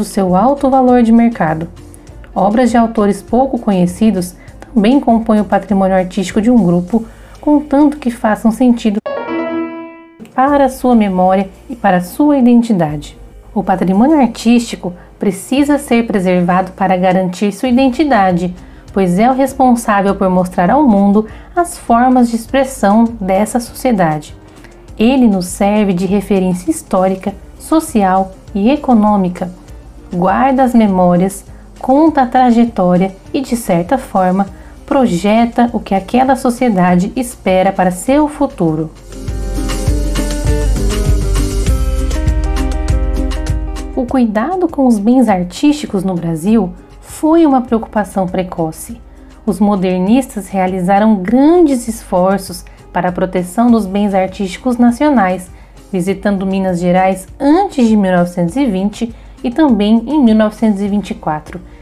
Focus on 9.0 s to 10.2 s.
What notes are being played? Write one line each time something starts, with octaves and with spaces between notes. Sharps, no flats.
C#5
A#4
E4
E5
E4